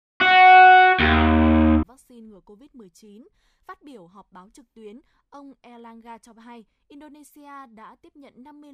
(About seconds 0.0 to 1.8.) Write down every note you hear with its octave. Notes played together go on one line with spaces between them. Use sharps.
F#4
D#2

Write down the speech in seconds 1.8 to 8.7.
vaccine ngừa COVID-19. Phát biểu họp báo trực tuyến, ông Erlangga cho hay Indonesia đã tiếp nhận 50